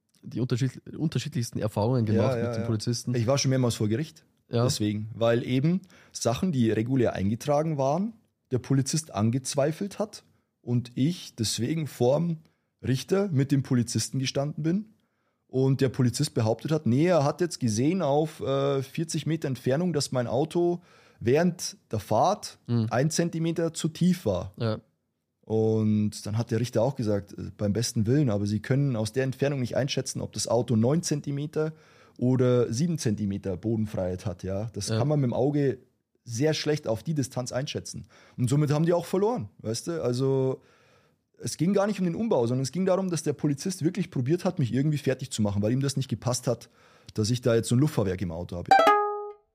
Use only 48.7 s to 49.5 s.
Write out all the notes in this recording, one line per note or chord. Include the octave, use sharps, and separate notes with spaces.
G5
E5
G#4